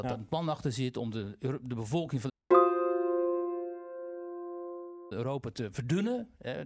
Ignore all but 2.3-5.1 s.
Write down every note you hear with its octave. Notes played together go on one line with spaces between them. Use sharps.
F4 F#4 C5 D#6